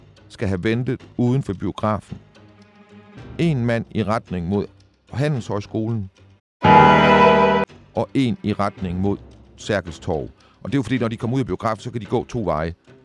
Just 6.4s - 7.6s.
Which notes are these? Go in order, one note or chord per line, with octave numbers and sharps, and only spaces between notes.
D#2 G3 A#3 C#4 G#4 A#4 B4 E5